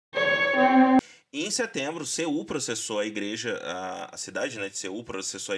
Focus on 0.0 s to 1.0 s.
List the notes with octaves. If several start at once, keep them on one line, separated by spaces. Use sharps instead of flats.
C#5
C4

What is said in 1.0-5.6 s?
E em setembro, Seul processou a igreja, a, a cidade né, de Seul processou a